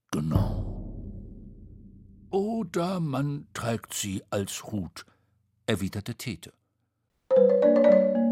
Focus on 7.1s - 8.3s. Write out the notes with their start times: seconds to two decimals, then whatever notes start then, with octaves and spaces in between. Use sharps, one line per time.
7.31 C5
7.36 G3 B4
7.49 C#5
7.62 A#3 D4 D5
7.76 C#5
7.84 D5
7.89 G3 C#5
8.15 A#3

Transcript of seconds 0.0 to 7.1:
genau. Oder man trägt sie als Hut, erwiderte Tete.